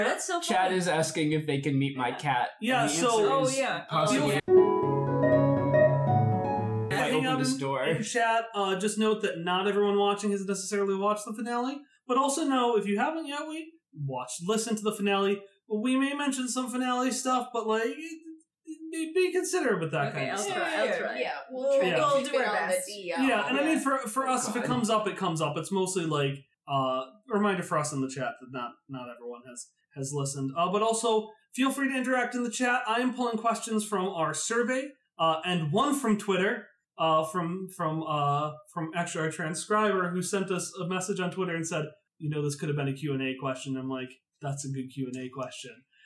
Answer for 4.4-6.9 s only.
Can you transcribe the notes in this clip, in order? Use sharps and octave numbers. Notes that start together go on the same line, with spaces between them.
F#4
E4 G#4
C#3 G#4
C#4 B4
D#5
C#3 C#5
C#3 C#5
D#5
C#3 E5
A2 F#5
F#3
G#5
A2